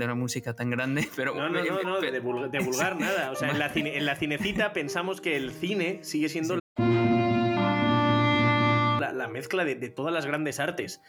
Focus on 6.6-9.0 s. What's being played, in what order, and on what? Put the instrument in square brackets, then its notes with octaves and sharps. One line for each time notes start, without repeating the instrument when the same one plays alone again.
[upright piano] A#2 [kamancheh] F4
[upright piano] A#2
A#2
[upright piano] G3 [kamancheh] D4
[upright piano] A#2
A#2
A#2
A#2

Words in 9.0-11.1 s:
la, la, mezcla de, todas las grandes artes.